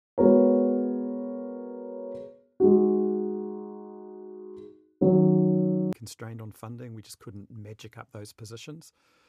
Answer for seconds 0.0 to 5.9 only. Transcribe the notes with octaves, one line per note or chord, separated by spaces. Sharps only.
G#3 B3 F#4 A#4 C#5
G#3 D#4 F#4
D#3 F#3 C#4